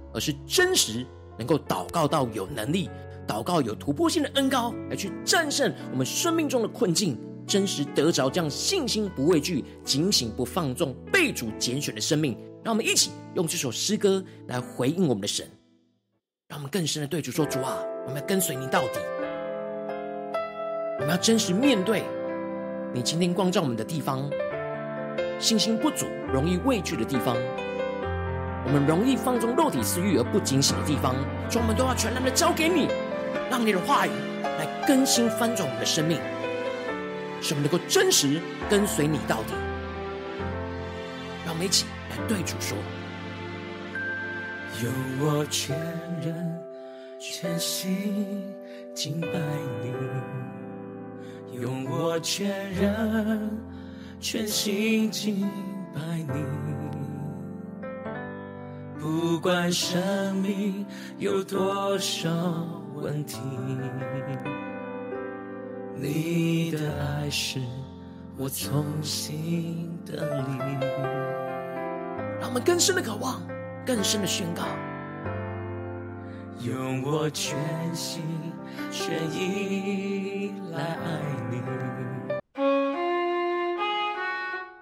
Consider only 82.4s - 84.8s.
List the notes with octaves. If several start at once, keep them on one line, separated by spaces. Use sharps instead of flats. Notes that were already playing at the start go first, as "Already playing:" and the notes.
C#4
F4
G#4
F#4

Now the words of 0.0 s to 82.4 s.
而是真实能够祷告到有能力，祷告有突破性的恩膏，来去战胜我们生命中的困境，真实得着这样信心不畏惧、警醒不放纵、被主拣选的生命。让我们一起用这首诗歌来回应我们的神，让我们更深的对主说：主啊，我们要跟随你到底，我们要真实面对。你今天光照我们的地方，信心不足、容易畏惧的地方，我们容易放纵肉体私欲而不警醒的地方，主，我们都要全然的交给你，让你的话语来更新翻转我们的生命，使我们能够真实跟随你到底。让我们一起来对主说：用我全人全心敬拜你。用我全人全心敬拜你，不管生命有多少问题，你的爱是我从心的力。让我们更深的渴望，更深的宣告。用我全心全意来爱你，